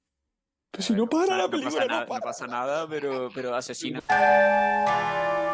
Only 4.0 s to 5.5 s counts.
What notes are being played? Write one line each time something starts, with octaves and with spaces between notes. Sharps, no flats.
G#3 D5 F#5 G#5 A5 G6
E3 F4 D5